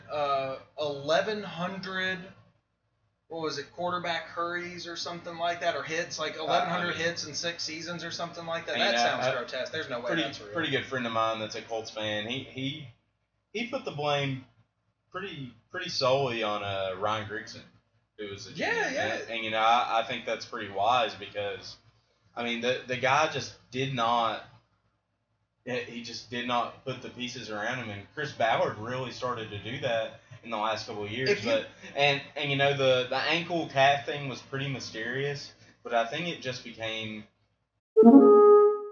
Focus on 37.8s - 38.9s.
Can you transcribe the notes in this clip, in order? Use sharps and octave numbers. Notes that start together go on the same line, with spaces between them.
A4
A#3
C#4
G#4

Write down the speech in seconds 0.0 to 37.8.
Uh, eleven hundred. What was it? Quarterback hurries or something like that, or hits like eleven hundred mean- hits in six seasons or something like that. I mean, that I- sounds I- grotesque. There's no way Pretty that's real. pretty good friend of mine that's a Colts fan. He he he put the blame pretty pretty solely on uh, Ryan Grigson, who was a Yeah, GM. yeah. And, and, you know I, I think that's pretty wise because I mean the the guy just did not. He just did not put the pieces around him, and Chris Ballard really started to do that in the last couple of years. If you- but and and you know the the ankle calf thing was pretty mysterious, but I think it just became